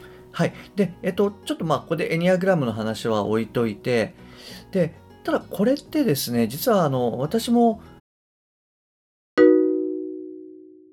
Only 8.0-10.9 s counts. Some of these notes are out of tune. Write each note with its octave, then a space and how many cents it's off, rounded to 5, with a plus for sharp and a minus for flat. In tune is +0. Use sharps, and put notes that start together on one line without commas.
D#4 +0 F#4 +0 B4 -30